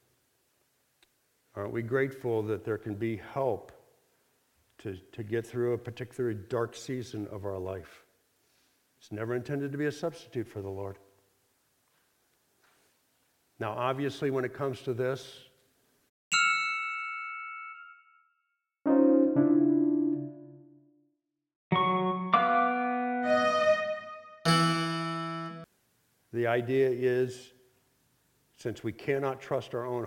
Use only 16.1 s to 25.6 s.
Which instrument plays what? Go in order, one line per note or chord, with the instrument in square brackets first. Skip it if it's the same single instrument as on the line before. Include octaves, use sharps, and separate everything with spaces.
[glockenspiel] E6 F6 C#7 E7 F7
[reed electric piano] C#4 D#4 F4 C5
C#3 D4 E4 F4
[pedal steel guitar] F#3 C#6
B3 F5 D6
[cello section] D#5
[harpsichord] E3 E4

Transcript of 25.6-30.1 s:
the idea is since we cannot trust our own